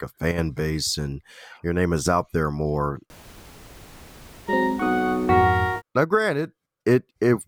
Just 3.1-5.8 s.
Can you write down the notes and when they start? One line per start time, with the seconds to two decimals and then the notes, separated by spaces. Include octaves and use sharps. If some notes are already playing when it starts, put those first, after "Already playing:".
4.48 F#3 G#3 C4 A#5
4.79 B1 F#5 C#6 D#6
5.29 F2 G#2 F#4 A#4 B6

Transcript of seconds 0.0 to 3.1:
a fan base and your name is out there more.